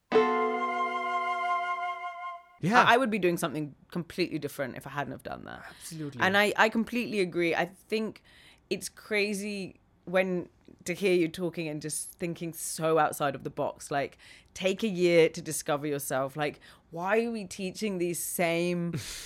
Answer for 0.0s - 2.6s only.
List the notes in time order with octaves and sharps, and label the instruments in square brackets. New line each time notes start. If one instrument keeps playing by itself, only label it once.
[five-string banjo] B3 F#4 A4 [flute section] F5 C6